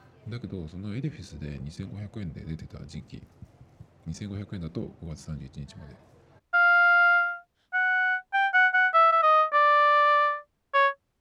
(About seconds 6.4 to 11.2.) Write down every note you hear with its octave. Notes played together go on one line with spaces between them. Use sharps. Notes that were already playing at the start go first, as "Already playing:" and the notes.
F5
F#5
G5
F#5
F#5
E5
E5
D#5
D5
C#5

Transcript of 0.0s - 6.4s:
だけど、そのエディフィスで2500円で出てた時期、2500円だと5月31日までっ